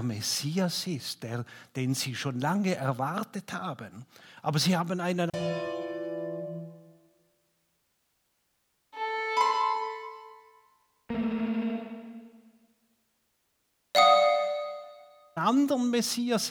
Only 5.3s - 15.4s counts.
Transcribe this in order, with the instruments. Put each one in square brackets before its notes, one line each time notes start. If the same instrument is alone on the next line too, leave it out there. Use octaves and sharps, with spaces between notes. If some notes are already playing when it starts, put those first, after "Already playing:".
[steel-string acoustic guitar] E3 F4 D5 G#5
[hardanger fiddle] A4
[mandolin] B5 C6
[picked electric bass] A3 A#3
[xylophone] D5 F5 F#5 D#6